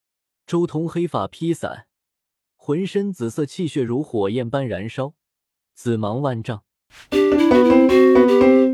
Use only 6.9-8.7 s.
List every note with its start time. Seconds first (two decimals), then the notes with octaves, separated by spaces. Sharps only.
7.12 D4 G4
7.32 D4
7.38 E4
7.51 B3 F#4
7.64 E4
7.70 C4
7.89 C4 F#4
8.15 B3
8.28 G4
8.41 C4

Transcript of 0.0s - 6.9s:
周通黑发披散，浑身紫色气血如火焰般燃烧，紫芒万丈，